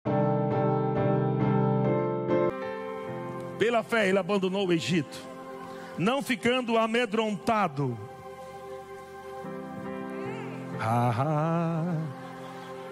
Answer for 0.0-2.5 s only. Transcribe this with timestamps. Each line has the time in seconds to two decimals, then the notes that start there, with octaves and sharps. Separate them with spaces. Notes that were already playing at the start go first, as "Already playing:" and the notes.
0.05 C3 D#3 G3 D4 A4
0.50 C3 D#3 G3 D4 A4
0.95 C3 D#3 G3 D4 A4
1.39 C3 D#3 G3 D4 A4
1.84 F3 A3 D4 A4 C5
2.28 F3 A3 D4 A4 C5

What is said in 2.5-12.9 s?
Pela fé, ele abandonou o Egito, não ficando amedrontado ah,